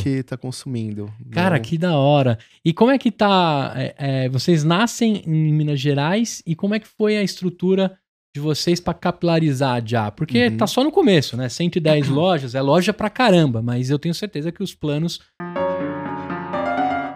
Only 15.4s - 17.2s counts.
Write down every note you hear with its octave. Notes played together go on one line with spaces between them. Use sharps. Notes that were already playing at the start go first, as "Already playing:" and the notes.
Already playing: F3
F#2 C#5
D3
F#2
F3
F2 D5
F5
C#3 F#5
F5